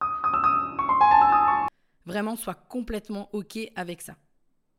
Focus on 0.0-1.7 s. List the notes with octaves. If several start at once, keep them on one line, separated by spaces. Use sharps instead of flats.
D#6
D#6
E6
D#6
C#6
C6
G#5
A5
E6
D#6
C#6